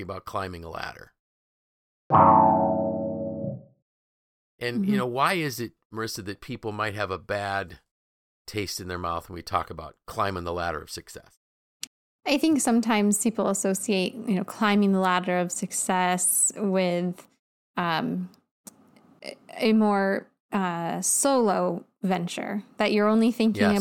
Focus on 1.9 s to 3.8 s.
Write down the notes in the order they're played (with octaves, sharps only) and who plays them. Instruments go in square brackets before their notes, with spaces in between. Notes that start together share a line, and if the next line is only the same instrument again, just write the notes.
[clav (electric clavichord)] F#2 A2 C3 D#3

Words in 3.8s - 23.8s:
And you Mhm. know, why is it, Marisa, that people might have a bad taste in their mouth when we talk about climbing the ladder of success? I think sometimes people associate, you know, climbing the ladder of success with um, a more uh, solo venture that you're only thinking Yes.